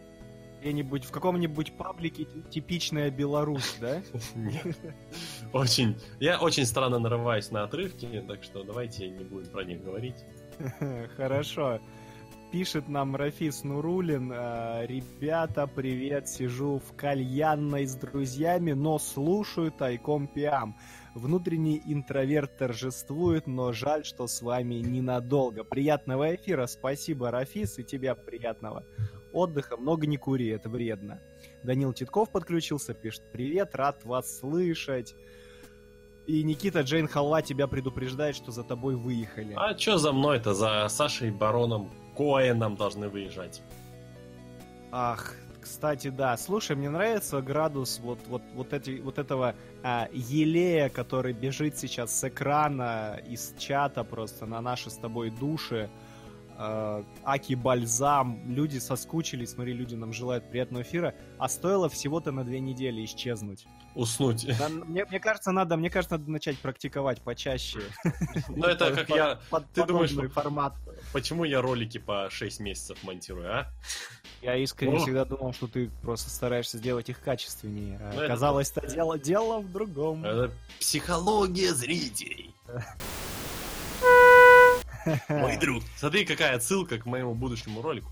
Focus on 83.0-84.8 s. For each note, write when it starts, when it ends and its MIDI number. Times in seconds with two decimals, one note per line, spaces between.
84.04 84.75 71